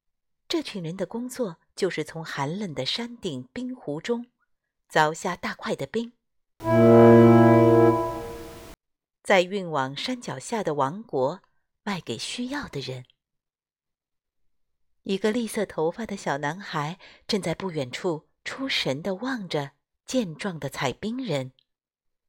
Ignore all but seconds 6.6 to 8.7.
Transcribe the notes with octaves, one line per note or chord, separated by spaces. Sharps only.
A#2 E4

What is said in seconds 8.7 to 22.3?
再运往山脚下的王国卖给需要的人。一个栗色头发的小男孩正在不远处出神地望着。健壮的采冰人，